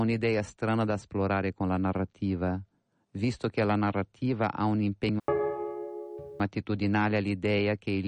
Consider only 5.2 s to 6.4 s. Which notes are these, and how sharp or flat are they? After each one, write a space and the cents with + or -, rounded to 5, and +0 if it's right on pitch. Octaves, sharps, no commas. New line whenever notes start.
F4 +0 G#4 +15 D5 -45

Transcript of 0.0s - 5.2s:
un'idea strana da esplorare con la narrativa, visto che la narrativa ha un impegno